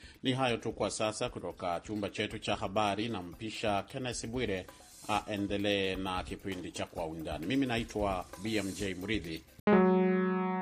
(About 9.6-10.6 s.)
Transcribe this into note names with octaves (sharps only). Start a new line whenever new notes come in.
G#3
F#3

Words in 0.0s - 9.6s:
Ni hayo tu kwa sasa kutoka chumba chetu cha habari, na mpisha Kenneth Bwire aendelee na kipindi cha Kwa Undani. Mimi naitwa BMJ Mridhi.